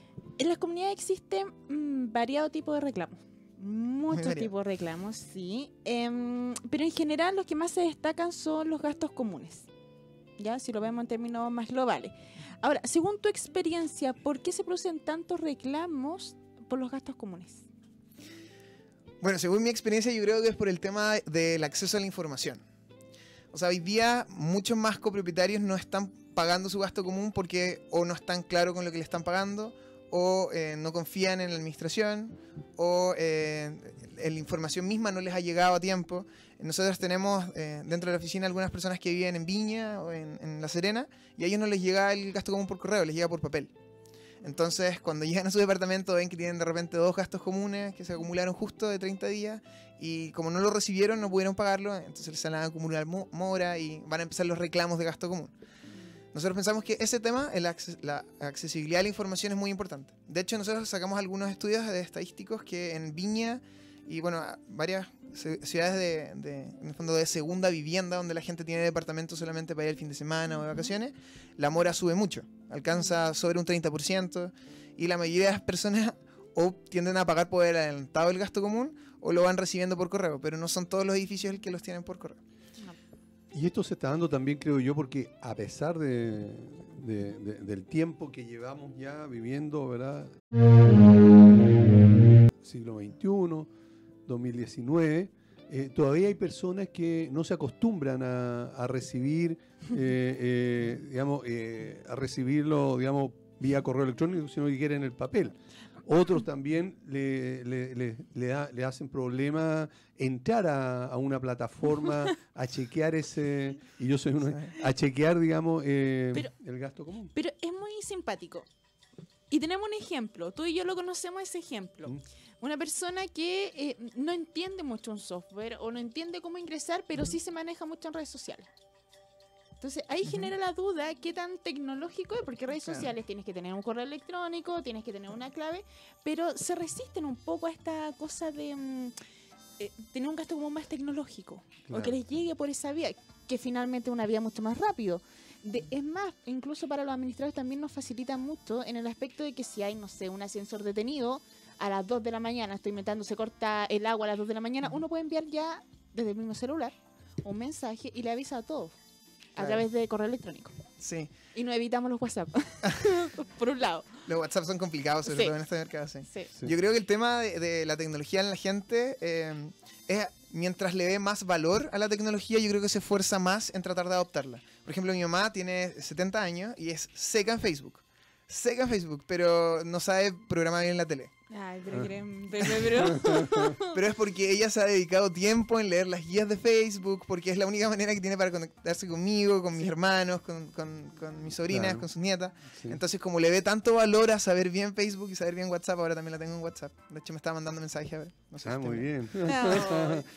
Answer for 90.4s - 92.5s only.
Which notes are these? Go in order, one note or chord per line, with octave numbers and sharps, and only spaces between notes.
A#2 A#3
G#2 G#3
G#2 G#3
A#2
G#2
A#2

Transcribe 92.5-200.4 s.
Siglo XXI, 2019, eh, todavía hay personas que no se acostumbran a, a recibir, eh, eh, digamos, eh, a recibirlo, digamos, vía correo electrónico, sino que quieren el papel. Otros también le, le- le- le da- le hacen problema entrar a, a una plataforma a chequear ese, y yo soy uno, a chequear, digamos, eh, Pero- el gasto común. Pero es muy simpático. Y tenemos un ejemplo, tú y yo lo conocemos ese ejemplo. Mm. Una persona que eh, no entiende mucho un software o no entiende cómo ingresar, pero sí se maneja mucho en redes sociales. Entonces ahí genera la duda qué tan tecnológico es, porque redes Claro. sociales tienes que tener un correo electrónico, tienes que tener una clave, pero se resisten un poco a esta cosa de mm, eh, tener un gasto como más tecnológico o Claro. que les llegue por esa vía, que finalmente es una vía mucho más rápido. De- es más, incluso para los administradores también nos facilita mucho en el aspecto de que si hay, no sé, un ascensor detenido a las 2 de la mañana, estoy inventando, se corta el agua a las 2 de la mañana, uno puede enviar ya desde el mismo celular un mensaje y le avisa a todos a través de correo electrónico. Sí, Y no evitamos los WhatsApp, por un lado. los WhatsApp son complicados, sobre Sí. todo en este mercado, sí. Sí. Sí. Yo creo que el tema de, de la tecnología en la gente eh, es mientras le dé más valor a la tecnología, yo creo que se esfuerza más en tratar de adoptarla. Por ejemplo, mi mamá tiene 70 años y es seca en Facebook. Seca en Facebook, pero no sabe programar bien la tele. Ay, pero, creen- pero, pero- pero- es porque ella se ha dedicado tiempo en leer las guías de Facebook, porque es la única manera que tiene para conectarse conmigo, con mis hermanos, con, con- con mis sobrinas, Claro. con sus nietas. Sí. Entonces, como le ve tanto valor a saber bien Facebook y saber bien WhatsApp, ahora también la tengo en WhatsApp. De hecho, me estaba mandando mensajes a ver. No sé Ah, si muy bien. No.